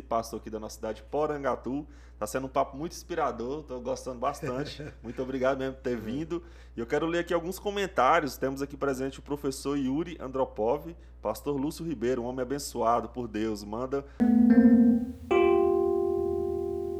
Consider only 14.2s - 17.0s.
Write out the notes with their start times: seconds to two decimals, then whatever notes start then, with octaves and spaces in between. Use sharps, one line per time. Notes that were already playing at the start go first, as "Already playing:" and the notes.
Already playing: A3 B3
14.50 A#3 C4
15.31 F4 G4